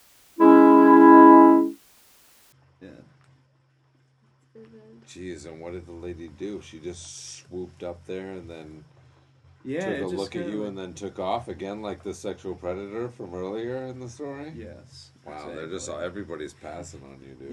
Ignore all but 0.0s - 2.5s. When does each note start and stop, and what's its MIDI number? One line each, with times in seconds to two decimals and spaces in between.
0.39 1.67 56
0.39 1.67 61
0.39 1.67 64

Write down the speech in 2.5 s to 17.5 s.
Yeah. Jeez, and what did the lady do? She just swooped up there and then Yeah. took a look at you like- and then took off again, like the sexual predator from earlier in the story. Yes. Wow, they're just exactly. everybody's passing on you, dude.